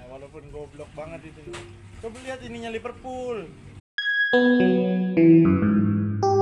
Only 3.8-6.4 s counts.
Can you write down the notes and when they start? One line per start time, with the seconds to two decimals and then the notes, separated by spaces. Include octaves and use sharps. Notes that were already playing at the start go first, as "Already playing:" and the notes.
3.98 G#6
4.33 B3
4.60 F#3
5.17 E3
5.45 F#2
5.62 G#2
6.23 G4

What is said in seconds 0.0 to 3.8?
walaupun goblok banget itu. Coba lihat ininya Liverpool.